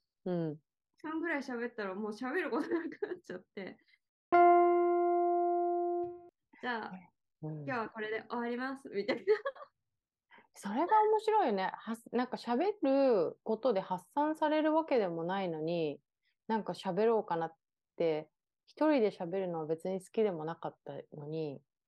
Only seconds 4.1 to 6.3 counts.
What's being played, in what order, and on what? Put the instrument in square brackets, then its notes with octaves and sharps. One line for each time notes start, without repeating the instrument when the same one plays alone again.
[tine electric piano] F4 F5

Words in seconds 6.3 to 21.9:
じゃあ、うん。今日はこれで終わります、みたいな。それが面白いよね。はす、なんか喋ることで発散されるわけでもないのに、なんか喋ろうかなって、一人で喋るのは別に好きでもなかったのに、